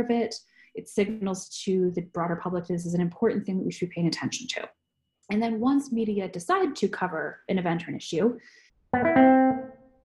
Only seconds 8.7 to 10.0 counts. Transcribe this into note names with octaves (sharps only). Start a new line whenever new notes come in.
B3
E4
C4